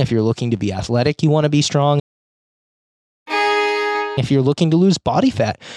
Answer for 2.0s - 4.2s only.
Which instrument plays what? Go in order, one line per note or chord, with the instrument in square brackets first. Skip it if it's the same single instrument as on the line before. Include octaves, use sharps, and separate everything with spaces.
[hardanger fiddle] D#4 G#4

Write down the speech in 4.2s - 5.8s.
If you're looking to lose body fat,